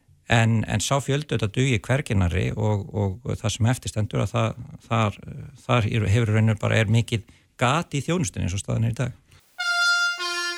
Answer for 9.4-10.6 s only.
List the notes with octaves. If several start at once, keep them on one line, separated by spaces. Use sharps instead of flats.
F5
F4